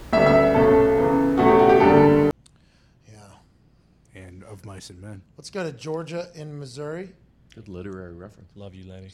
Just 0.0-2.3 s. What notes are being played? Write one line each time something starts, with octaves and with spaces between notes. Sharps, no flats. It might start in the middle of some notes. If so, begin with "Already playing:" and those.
D2 C#3 G3 B3 E5
E5
B1 B2 A3 C#4 A4
E2 C#3 E3
E2 B2 A3 C#4 F#4
G4
F#4
G4
F#1 E2 D3 G3 A4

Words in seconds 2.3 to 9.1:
Yeah. And of mice and men. Let's go to Georgia in Missouri. Good literary reference. Love you, Lenny.